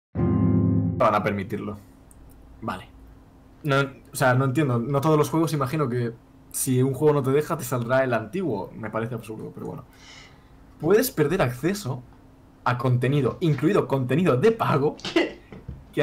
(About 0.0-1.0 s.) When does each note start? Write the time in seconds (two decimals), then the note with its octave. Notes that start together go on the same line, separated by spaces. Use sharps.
0.15 E2 G#2 C3 F3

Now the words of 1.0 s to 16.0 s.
van a permitirlo. Vale. No, o sea, no entiendo. No todos los juegos, imagino que si un juego no te deja, te saldrá el antiguo. Me parece absurdo, pero bueno. Puedes perder acceso a contenido, incluido contenido de pago, que